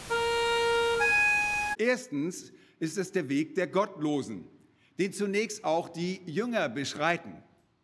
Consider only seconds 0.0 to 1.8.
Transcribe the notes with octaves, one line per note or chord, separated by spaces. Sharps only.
A#4
G#5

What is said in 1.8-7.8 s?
Erstens ist es der Weg der Gottlosen, den zunächst auch die Jünger beschreiten.